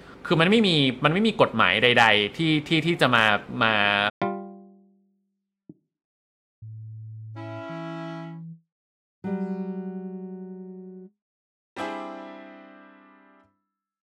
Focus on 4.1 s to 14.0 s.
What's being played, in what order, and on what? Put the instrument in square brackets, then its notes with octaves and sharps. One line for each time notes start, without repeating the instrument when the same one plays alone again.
[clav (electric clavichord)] G3 F4
[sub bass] A2
[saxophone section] C#4 E4
[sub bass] E3
[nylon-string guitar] F#3 G3
[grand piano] G3 C4 D4 E4 G#4